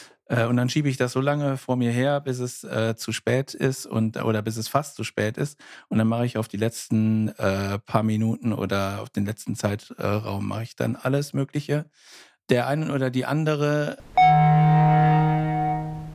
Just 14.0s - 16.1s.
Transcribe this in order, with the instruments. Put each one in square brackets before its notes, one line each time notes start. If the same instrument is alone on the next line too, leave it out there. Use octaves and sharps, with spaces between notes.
[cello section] D#3 [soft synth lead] F#5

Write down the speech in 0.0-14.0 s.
Äh, und dann schiebe ich das so lange vor mir her, bis es äh, zu spät ist und oder bis es fast zu spät ist. Und dann mache ich auf die letzten äh, paar Minuten oder auf den letzten Zeitraum mache ich dann alles Mögliche. Der eine oder die andere